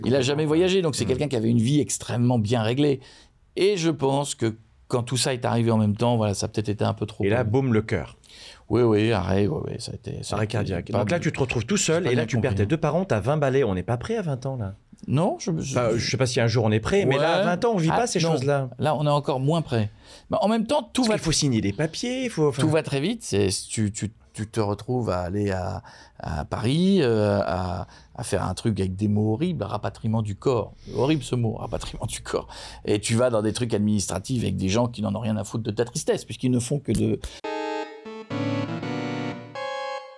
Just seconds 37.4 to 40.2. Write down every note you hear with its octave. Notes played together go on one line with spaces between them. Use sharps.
D#4 G#4 A4
A3
A2 D3 B3 C#4
A#2 E3
A#2 D3 F#3 B3
C5 C#5 G#5